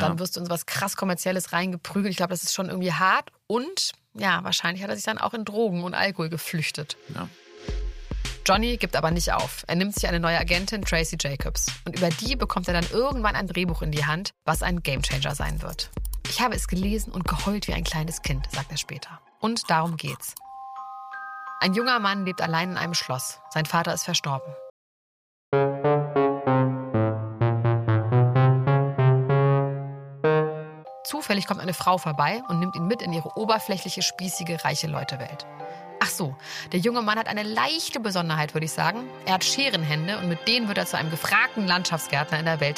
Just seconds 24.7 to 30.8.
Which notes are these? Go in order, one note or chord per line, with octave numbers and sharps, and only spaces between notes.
C#3
D3
C#3
C3
A2
A#2
A#2
A2
B2
C3
C#3
C3
C#3
D#3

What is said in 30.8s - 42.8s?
Zufällig kommt eine Frau vorbei und nimmt ihn mit in ihre oberflächliche, spießige, reiche Leute-Welt. Ach so, der junge Mann hat eine leichte Besonderheit, würde ich sagen. Er hat Scherenhände und mit denen wird er zu einem gefragten Landschaftsgärtner in der Welt